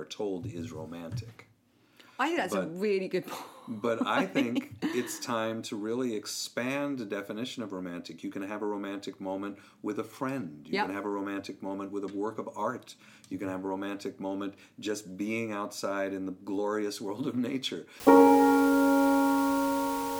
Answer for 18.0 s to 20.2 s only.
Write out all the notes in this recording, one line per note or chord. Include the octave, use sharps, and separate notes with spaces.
C#4 A#4